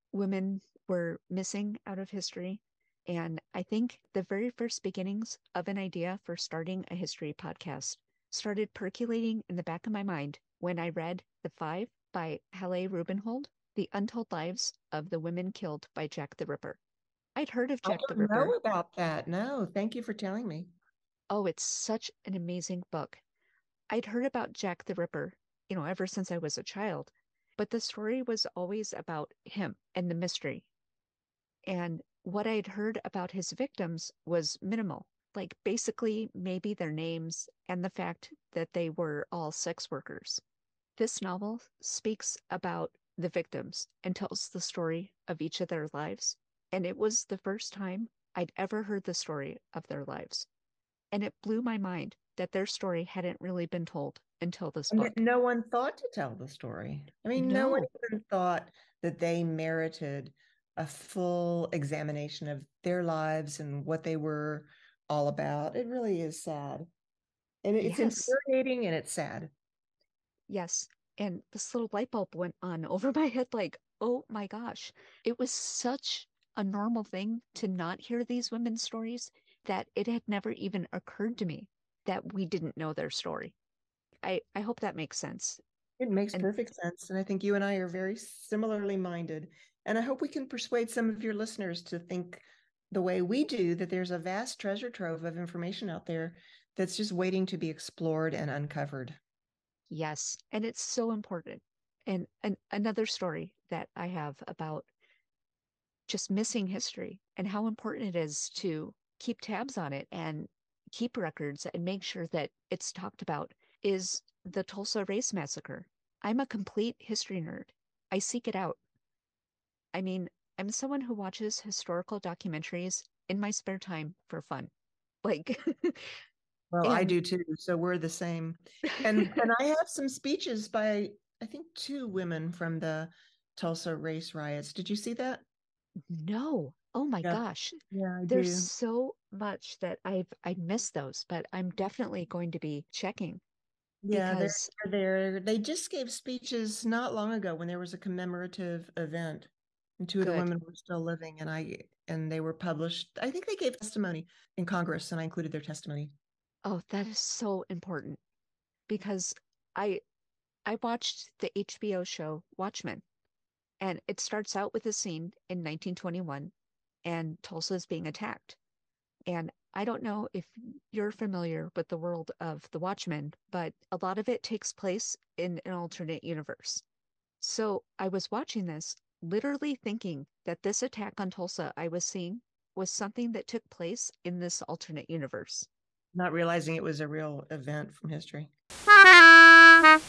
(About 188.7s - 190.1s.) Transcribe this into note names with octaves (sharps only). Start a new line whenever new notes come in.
G#4
G4
F#4
F4
E4
D#4